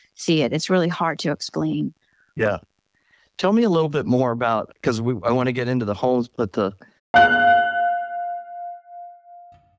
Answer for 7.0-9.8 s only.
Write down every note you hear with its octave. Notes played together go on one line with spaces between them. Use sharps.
F5 F#6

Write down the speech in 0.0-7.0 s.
see it. It's really hard to explain. Yeah. Tell me a little bit more about because I want to get into the homes, but the